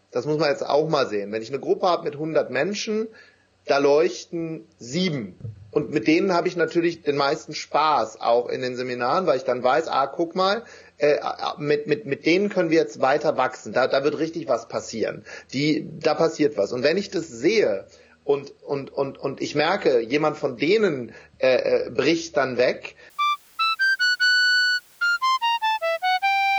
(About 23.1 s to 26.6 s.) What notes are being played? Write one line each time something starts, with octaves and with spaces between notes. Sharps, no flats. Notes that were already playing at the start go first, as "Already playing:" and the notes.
D6
E6
G6
F#6
F#6
F6
C6
A#5
A5
E5
F#5
G5